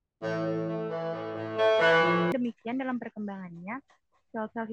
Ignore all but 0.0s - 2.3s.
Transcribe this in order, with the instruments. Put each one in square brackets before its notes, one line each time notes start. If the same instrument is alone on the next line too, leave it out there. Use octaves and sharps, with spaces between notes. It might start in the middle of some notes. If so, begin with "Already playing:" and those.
[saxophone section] A2 [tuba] E3
[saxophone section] A2
A3
E3
A2
A2
A3
E3
[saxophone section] A2 [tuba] F3